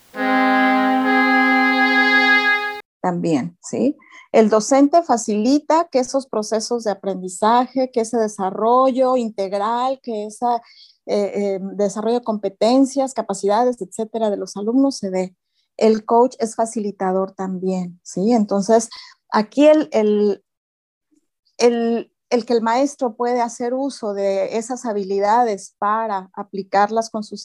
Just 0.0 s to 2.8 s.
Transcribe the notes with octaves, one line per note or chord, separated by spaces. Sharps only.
G#3 C4
G#4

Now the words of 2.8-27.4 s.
también, ¿sí? El docente facilita que esos procesos de aprendizaje, que ese desarrollo integral, que ese eh, em, desarrollo de competencias, capacidades, etcétera, de los alumnos se dé. El coach es facilitador también, ¿sí? Entonces, aquí el, el, el el que el maestro puede hacer uso de esas habilidades para aplicarlas con sus